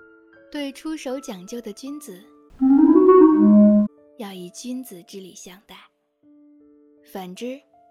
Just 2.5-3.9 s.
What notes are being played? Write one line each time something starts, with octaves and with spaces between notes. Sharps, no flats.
C4
C#4
D#4
E4
F#4
F#4
D#4
G#3